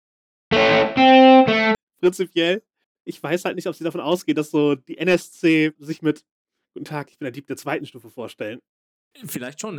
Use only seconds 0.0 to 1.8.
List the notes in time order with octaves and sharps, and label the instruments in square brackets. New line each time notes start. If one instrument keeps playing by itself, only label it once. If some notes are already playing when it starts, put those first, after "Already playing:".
[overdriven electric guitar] A3 C#4
C4
A3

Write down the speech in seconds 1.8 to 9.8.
prinzipiell. Ich weiß halt nicht, ob sie davon ausgeht, dass so die NSC sich mit Guten Tag, ich bin der Dieb der zweiten Stufe vorstellen. Vielleicht schon.